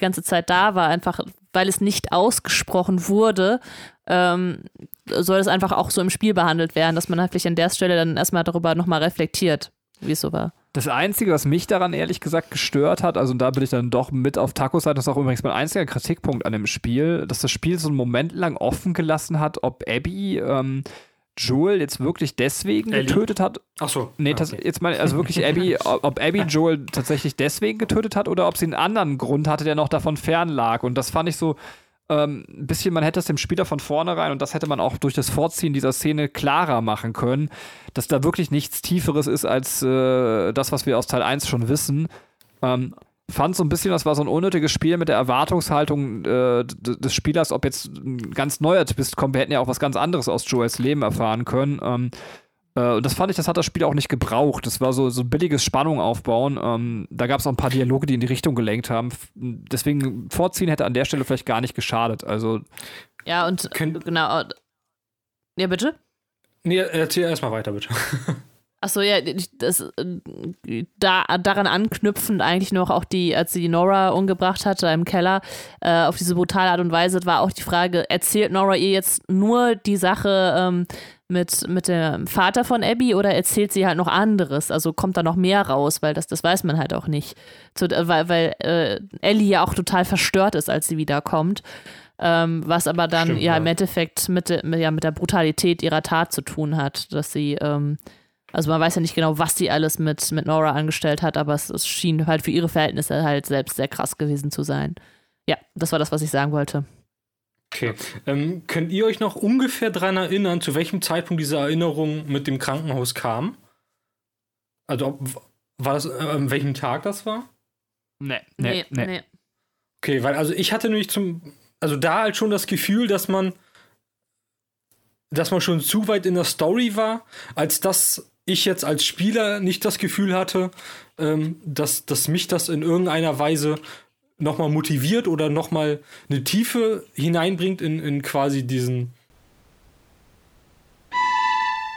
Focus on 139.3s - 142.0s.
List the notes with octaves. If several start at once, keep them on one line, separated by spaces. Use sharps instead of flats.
A5 B5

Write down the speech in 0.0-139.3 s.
ganze Zeit da war, einfach weil es nicht ausgesprochen wurde, ähm, soll es einfach auch so im Spiel behandelt werden, dass man halt vielleicht an der Stelle dann erstmal darüber nochmal reflektiert, wie es so war. Das Einzige, was mich daran ehrlich gesagt gestört hat, also da bin ich dann doch mit auf Tacos Seite, das ist auch übrigens mein einziger Kritikpunkt an dem Spiel, dass das Spiel so einen Moment lang offen gelassen hat, ob Abby ähm, Joel jetzt wirklich deswegen Ellie? getötet hat. Ach so. Nee, okay. jetzt mal, also wirklich Abby, ob Abby Joel tatsächlich deswegen getötet hat oder ob sie einen anderen Grund hatte, der noch davon fernlag. Und das fand ich so, ähm, ein bisschen, man hätte es dem Spieler von vornherein und das hätte man auch durch das Vorziehen dieser Szene klarer machen können, dass da wirklich nichts Tieferes ist als äh, das, was wir aus Teil 1 schon wissen. Ähm, fand so ein bisschen, das war so ein unnötiges Spiel mit der Erwartungshaltung äh, des Spielers, ob jetzt ein ganz neuer Twist kommt. Wir hätten ja auch was ganz anderes aus Joels Leben erfahren können. Ähm, äh, und das fand ich, das hat das Spiel auch nicht gebraucht. Das war so, so billiges Spannung aufbauen. Ähm, da gab es auch ein paar Dialoge, die in die Richtung gelenkt haben. Deswegen vorziehen hätte an der Stelle vielleicht gar nicht geschadet. Also. Ja, und Könnt genau. Ja, bitte? Nee, erzähl erstmal weiter, bitte. Achso, ja, das, da, daran anknüpfend eigentlich noch auch die, als sie die Nora umgebracht hatte im Keller, äh, auf diese brutale Art und Weise, war auch die Frage, erzählt Nora ihr jetzt nur die Sache ähm, mit, mit dem Vater von Abby oder erzählt sie halt noch anderes? Also kommt da noch mehr raus, weil das, das weiß man halt auch nicht. Zu, weil weil äh, Ellie ja auch total verstört ist, als sie wiederkommt. Ähm, was aber dann Stimmt, ja, im Endeffekt mit, mit, ja, mit der Brutalität ihrer Tat zu tun hat, dass sie ähm, also man weiß ja nicht genau, was sie alles mit, mit Nora angestellt hat, aber es, es schien halt für ihre Verhältnisse halt selbst sehr krass gewesen zu sein. Ja, das war das, was ich sagen wollte. Okay. Ähm, könnt ihr euch noch ungefähr daran erinnern, zu welchem Zeitpunkt diese Erinnerung mit dem Krankenhaus kam? Also, ob, war das, äh, an welchem Tag das war? Nee, nee, nee. nee. Okay, weil also ich hatte nämlich zum, also da halt schon das Gefühl, dass man, dass man schon zu weit in der Story war, als dass ich jetzt als Spieler nicht das Gefühl hatte, ähm, dass, dass mich das in irgendeiner Weise nochmal motiviert oder nochmal eine Tiefe hineinbringt in, in quasi diesen